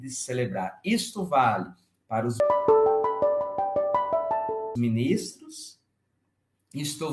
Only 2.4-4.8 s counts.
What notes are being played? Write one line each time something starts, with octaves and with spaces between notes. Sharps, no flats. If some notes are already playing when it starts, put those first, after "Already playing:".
Already playing: D5
B5
A4
G5
B5
D5
B5
G5
D5
B5
E5
A5
A4